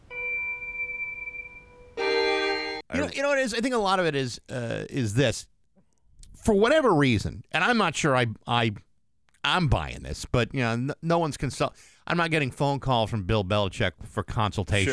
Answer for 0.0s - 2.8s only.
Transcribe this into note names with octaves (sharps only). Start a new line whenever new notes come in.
B4 D7
D#4 G4 A#4 G5 A5 C7 D7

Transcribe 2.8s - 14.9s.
You know, you know what it is? I think a lot of it is uh, is this. For whatever reason, and I'm not sure I I I'm buying this, but you know, no, no one's consult. I'm not getting phone calls from Bill Belichick for consultation.